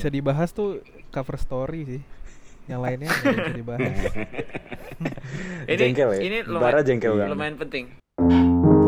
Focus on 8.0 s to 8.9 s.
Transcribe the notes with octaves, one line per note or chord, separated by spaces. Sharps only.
F2
D#3 G#3